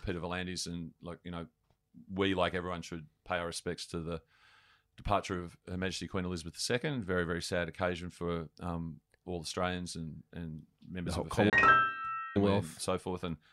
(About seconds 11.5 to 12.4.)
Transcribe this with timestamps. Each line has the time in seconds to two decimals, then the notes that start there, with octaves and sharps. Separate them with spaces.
11.53 A#6
11.58 D#7
11.63 E6
11.68 G6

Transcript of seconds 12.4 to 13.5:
and Commonwealth. so forth. And